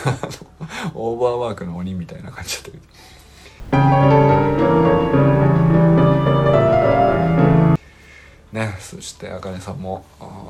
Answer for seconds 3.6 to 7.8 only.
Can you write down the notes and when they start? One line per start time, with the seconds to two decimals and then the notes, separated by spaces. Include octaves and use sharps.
3.73 C#3 G5
3.92 C#5
4.01 G3 C#4
4.10 A4
4.29 G2 A#4
4.58 E3 A#3 C#4
4.85 F2 C#5
5.13 C#3 G3
5.41 E2
5.70 E3 G3
5.97 C#3 D5
6.26 G3 A#3 C#4 D5
6.46 D5
6.54 A#2 E5
6.73 F5
6.82 G3 C#4
6.91 F5
7.10 E2
7.38 C#3 E3 A3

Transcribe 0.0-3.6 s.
オーバーワークの鬼みたいな感じだったけど。